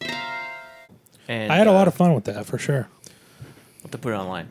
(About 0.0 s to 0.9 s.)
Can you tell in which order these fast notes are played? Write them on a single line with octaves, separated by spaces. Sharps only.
E5 C5 A#5 F5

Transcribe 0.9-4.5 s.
And I had a lot uh, of fun with that for sure. I'll to put it online.